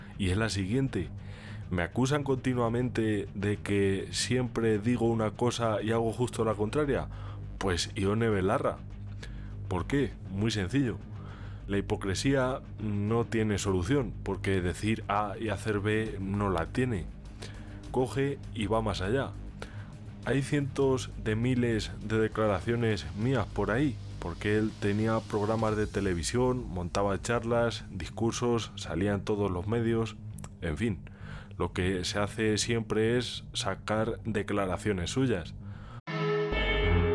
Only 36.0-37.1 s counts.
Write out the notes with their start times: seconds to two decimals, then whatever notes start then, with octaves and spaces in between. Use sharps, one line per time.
36.07 D#3 G#3
36.52 G1 G#3 A4
36.83 F2